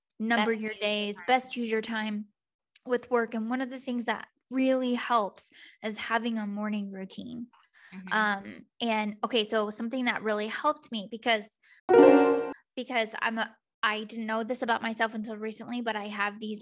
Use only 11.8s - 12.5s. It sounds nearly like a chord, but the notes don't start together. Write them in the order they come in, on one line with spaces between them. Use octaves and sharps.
F#4 A#4 D4 C5 C#4